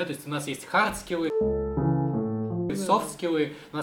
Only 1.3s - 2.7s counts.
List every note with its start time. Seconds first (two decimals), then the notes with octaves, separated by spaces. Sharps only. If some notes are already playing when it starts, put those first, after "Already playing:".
Already playing: A4
1.40 C#2
1.77 C#3 E3
2.14 A2
2.50 F3